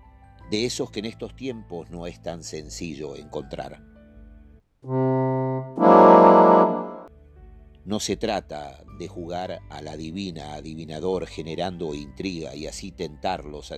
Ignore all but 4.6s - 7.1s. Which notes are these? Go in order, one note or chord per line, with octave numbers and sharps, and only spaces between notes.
C3
F3 F#3 G#3 A#3 D4 E4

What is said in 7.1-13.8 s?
No se trata de jugar a la divina adivinador generando intriga y así tentarlos a